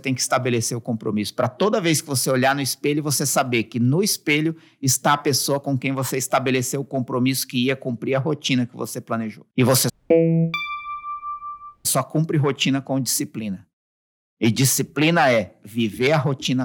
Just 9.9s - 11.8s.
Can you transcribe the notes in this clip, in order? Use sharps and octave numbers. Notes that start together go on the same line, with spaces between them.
E3
D6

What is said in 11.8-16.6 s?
só cumpre rotina com disciplina. E disciplina é viver a rotina